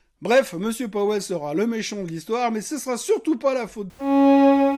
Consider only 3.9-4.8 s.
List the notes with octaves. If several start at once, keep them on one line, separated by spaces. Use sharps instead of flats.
C#4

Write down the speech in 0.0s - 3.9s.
Bref, Monsieur Powell sera le méchant de l'histoire, mais ce sera surtout pas la faute